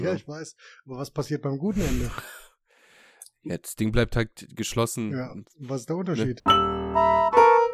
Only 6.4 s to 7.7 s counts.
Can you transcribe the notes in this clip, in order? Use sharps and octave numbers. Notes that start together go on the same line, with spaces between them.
D#1 E6 F#7
E5 A#5 B5
A#4 B4 A5 C#6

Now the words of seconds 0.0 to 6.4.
ja, ich weiß. Aber was passiert beim guten Ende? Ja, das Ding bleibt halt geschlossen. Ja, was ist der Unterschied?